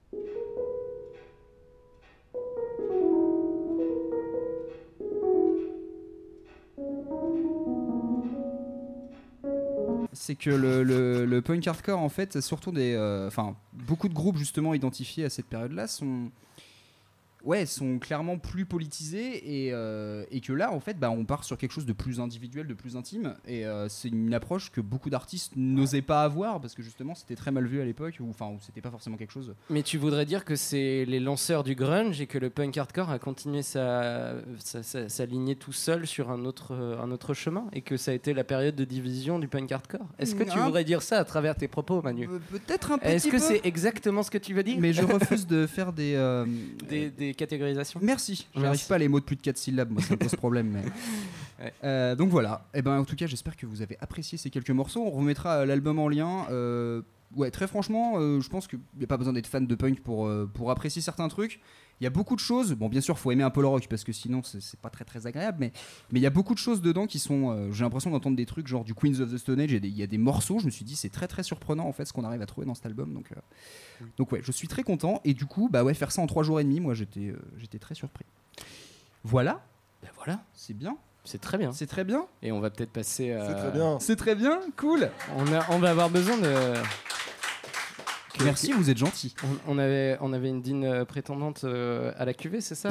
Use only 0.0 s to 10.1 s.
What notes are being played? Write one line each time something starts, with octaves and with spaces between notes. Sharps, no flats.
G#4
A#4
B4
B4
A#4
G#4
F#4
E4
D#4
E4
B4
A#4
A#4
B4
G#4
G#4
F#4
E4
C#4
C#4
C#4
D#4
E4
D#4
B3
A#3
B3
C#4
C#4
C#4
C#4
G#3
A#3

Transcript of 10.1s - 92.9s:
C'est que le, le- le punk hardcore en fait, surtout des, euh, enfin beaucoup de groupes justement identifiés à cette période-là sont ouais, sont clairement plus politisés et, euh, et que là, en fait, bah, on part sur quelque chose de plus individuel, de plus intime. Et euh, c'est une approche que beaucoup d'artistes n'osaient pas avoir parce que justement, c'était très mal vu à l'époque, ou enfin, c'était pas forcément quelque chose. Mais tu voudrais dire que c'est les lanceurs du grunge et que le punk hardcore a continué sa, sa, sa- sa lignée tout seul sur un autre, euh, un autre chemin et que ça a été la période de division du punk hardcore? Est-ce que tu Un- voudrais dire ça à travers tes propos, Manu? Peut-être un petit Est-ce que peu. c'est exactement ce que tu veux dire? Mais je refuse de faire des. euh, des, des catégorisations Merci. J'arrive pas à les mots de plus de 4 syllabes, moi ça me pose problème. Mais... Ouais. Euh, donc voilà. Et ben en tout cas, j'espère que vous avez apprécié ces quelques morceaux. On remettra euh, l'album en lien. Euh, ouais, très franchement, euh, je pense qu'il n'y a pas besoin d'être fan de punk pour, pour apprécier certains trucs. Il y a beaucoup de choses. Bon, bien sûr, faut aimer un peu le rock parce que sinon c'est pas très très agréable. Mais mais il y a beaucoup de choses dedans qui sont. euh, J'ai l'impression d'entendre des trucs genre du Queens of the Stone Age. Il y a des morceaux. Je me suis dit c'est très très surprenant en fait ce qu'on arrive à trouver dans cet album. Donc euh, donc ouais, je suis très content. Et du coup, bah ouais, faire ça en 3 jours et demi, moi j'étais euh, j'étais très surpris. Voilà. Ben voilà, C'est bien. c'est très bien. C'est très bien. Et on va peut-être passer. à- C'est très bien. C'est très bien. Cool. On, a, on va avoir besoin de. Que- Merci, vous êtes gentil. On, on avait, on avait une digne euh, prétendante euh, à la QV, c'est ça?